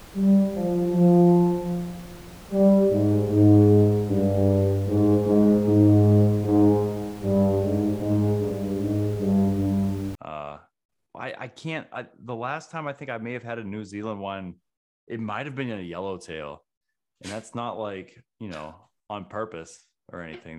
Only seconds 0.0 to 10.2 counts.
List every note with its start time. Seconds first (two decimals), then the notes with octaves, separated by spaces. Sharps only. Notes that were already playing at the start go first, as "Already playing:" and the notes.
0.16 G3
0.55 F3
0.94 F3
2.51 G3
2.90 G#2
3.29 G#2
4.08 G2
4.87 G#2
5.26 G#2
5.66 G#2
6.44 G#2
7.22 G2
7.61 G#2
8.00 G#2
8.40 G2
8.79 G#2
9.19 G2
9.58 G2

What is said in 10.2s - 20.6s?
Uh, I I can't. I, the last time I think I may have had a New Zealand wine, it might have been a yellowtail, and that's not like you know on purpose or anything.